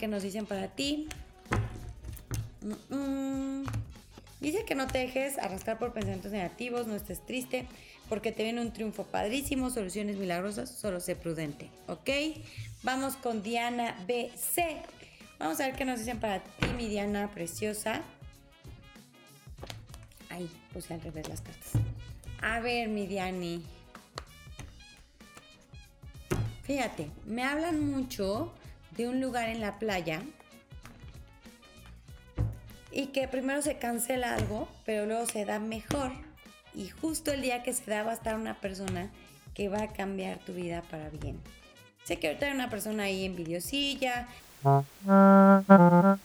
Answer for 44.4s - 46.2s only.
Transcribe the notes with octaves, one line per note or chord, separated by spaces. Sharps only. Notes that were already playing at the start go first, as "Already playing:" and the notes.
C#3
G3
G3
F3
F3
G3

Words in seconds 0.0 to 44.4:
qué nos dicen para ti. Dice que no te dejes arrastrar por pensamientos negativos, no estés triste, porque te viene un triunfo padrísimo, soluciones milagrosas, solo sé prudente, ¿ok? Vamos con Diana BC. Vamos a ver qué nos dicen para ti, mi Diana preciosa. Ahí puse al revés las cartas. A ver, mi Diani. Fíjate, me hablan mucho de un lugar en la playa y que primero se cancela algo, pero luego se da mejor. Y justo el día que se da va a estar una persona que va a cambiar tu vida para bien. Sé que ahorita hay una persona ahí envidiosilla,